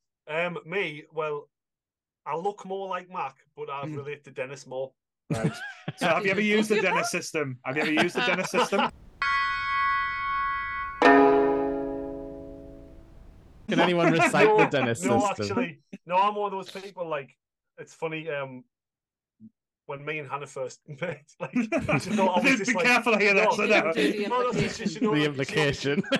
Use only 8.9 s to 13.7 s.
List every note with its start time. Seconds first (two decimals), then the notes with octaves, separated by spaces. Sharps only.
9.22 C#6 F6 F#6 G#6 B6 C#7
11.02 C#3 E3